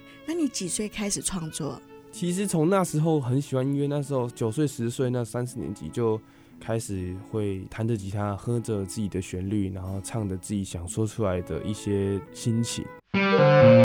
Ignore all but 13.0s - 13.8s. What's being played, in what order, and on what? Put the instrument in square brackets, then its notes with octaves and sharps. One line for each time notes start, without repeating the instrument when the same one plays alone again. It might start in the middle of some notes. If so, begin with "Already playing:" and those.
[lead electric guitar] G3
[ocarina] A#4
[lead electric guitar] D3 [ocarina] C5
[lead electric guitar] A#2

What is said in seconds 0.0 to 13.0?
那你几岁开始创作？其实从那时候很喜欢音乐，那时候九岁、十岁，那三四年级就。开始会弹着吉他，哼着自己的旋律，然后唱着自己想说出来的一些心情。